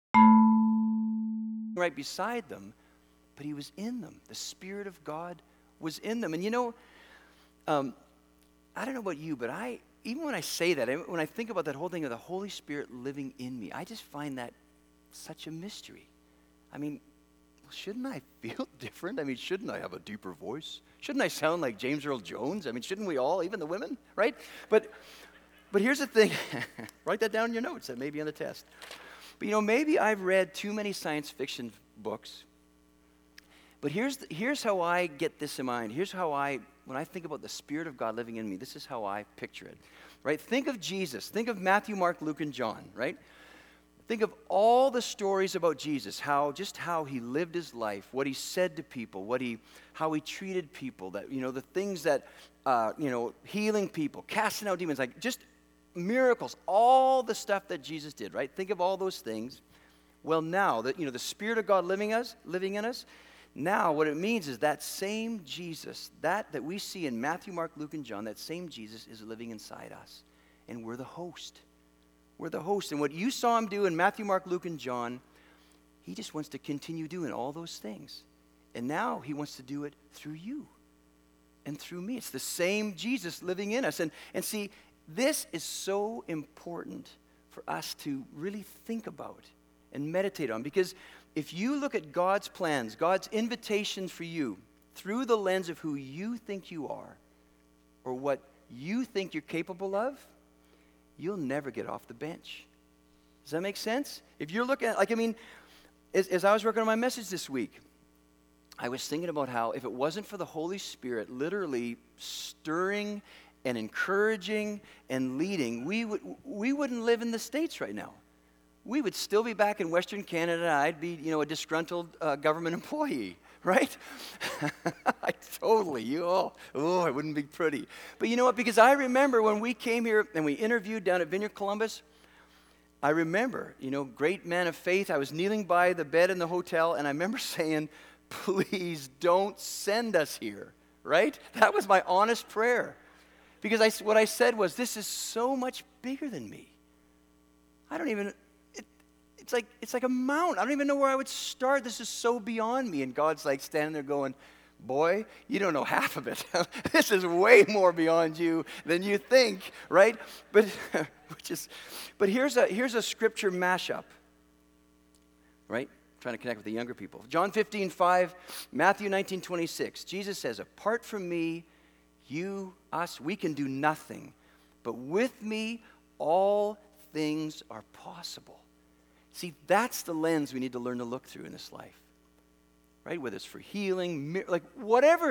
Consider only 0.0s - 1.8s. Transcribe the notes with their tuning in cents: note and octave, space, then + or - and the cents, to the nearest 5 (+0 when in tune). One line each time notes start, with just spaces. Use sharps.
A3 +0 B5 +0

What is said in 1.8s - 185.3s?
right beside them, but he was in them. The Spirit of God was in them. And you know, um, I don't know about you, but I, even when I say that, when I think about that whole thing of the Holy Spirit living in me, I just find that such a mystery. I mean, shouldn't I feel different? I mean, shouldn't I have a deeper voice? Shouldn't I sound like James Earl Jones? I mean, shouldn't we all, even the women, right? But, but here's the thing write that down in your notes, that may be on the test. But you know, maybe I've read too many science fiction books. But here's, the, here's how I get this in mind. Here's how I, when I think about the Spirit of God living in me, this is how I picture it. Right? Think of Jesus. Think of Matthew, Mark, Luke, and John, right? Think of all the stories about Jesus, how just how he lived his life, what he said to people, what he, how he treated people, that you know the things that, uh, you know, healing people, casting out demons, like just miracles, all the stuff that Jesus did. Right? Think of all those things. Well, now that you know the Spirit of God living us, living in us, now what it means is that same Jesus, that that we see in Matthew, Mark, Luke, and John, that same Jesus is living inside us, and we're the host. We're the host. And what you saw him do in Matthew, Mark, Luke, and John, he just wants to continue doing all those things. And now he wants to do it through you and through me. It's the same Jesus living in us. And, and see, this is so important for us to really think about and meditate on because if you look at God's plans, God's invitations for you through the lens of who you think you are or what you think you're capable of, you'll never get off the bench. Does that make sense? If you're looking at, like, I mean, as, as I was working on my message this week, I was thinking about how if it wasn't for the Holy Spirit literally stirring and encouraging and leading, we, would, we wouldn't live in the States right now. We would still be back in Western Canada. And I'd be, you know, a disgruntled uh, government employee right? I totally, you oh, oh, it wouldn't be pretty. But you know what? Because I remember when we came here and we interviewed down at Vineyard Columbus, I remember, you know, great man of faith. I was kneeling by the bed in the hotel, and I remember saying, please don't send us here, right? That was my honest prayer. Because I, what I said was, this is so much bigger than me. I don't even, it's like, it's like a mountain. I don't even know where I would start. This is so beyond me. And God's like standing there going, Boy, you don't know half of it. this is way more beyond you than you think, right? But, which is, but here's, a, here's a scripture mashup, right? trying to connect with the younger people. John 15, 5, Matthew 19, 26. Jesus says, Apart from me, you, us, we can do nothing. But with me, all things are possible. See, that's the lens we need to learn to look through in this life, right? Whether it's for healing, like whatever